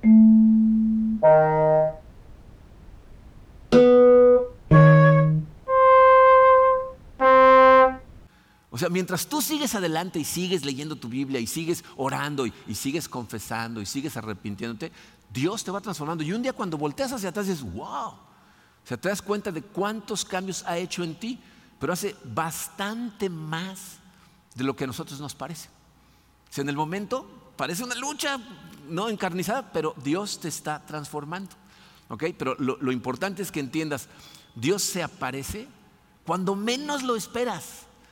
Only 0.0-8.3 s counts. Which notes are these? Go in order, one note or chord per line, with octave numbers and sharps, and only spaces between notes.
A3
D#3
B3
D#3 C#5
C5
C4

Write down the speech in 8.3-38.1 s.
O sea, mientras tú sigues adelante y sigues leyendo tu Biblia y sigues orando y, sigues confesando y sigues arrepintiéndote, Dios te va transformando. Y un día cuando volteas hacia atrás dices, wow, o sea, te das cuenta de cuántos cambios ha hecho en ti, pero hace bastante más de lo que a nosotros nos parece. O sea, en el momento parece una lucha no encarnizada, pero Dios te está transformando. ¿Ok? Pero lo importante es que entiendas, Dios se aparece cuando menos lo esperas.